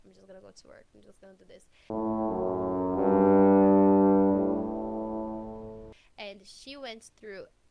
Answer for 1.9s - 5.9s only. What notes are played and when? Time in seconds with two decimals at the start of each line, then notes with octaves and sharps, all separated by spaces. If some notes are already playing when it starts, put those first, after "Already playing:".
Already playing: A2
2.29 F#2
2.96 G2
4.32 A2